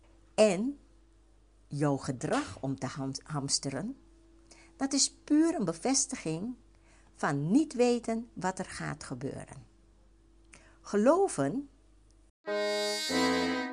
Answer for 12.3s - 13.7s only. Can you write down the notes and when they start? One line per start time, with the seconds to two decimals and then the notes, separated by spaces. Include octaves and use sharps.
12.47 G#3 D#4
13.09 F2 B3 C4 E4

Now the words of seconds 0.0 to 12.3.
En jouw gedrag om te hamsteren, dat is puur een bevestiging van niet weten wat er gaat gebeuren. Geloven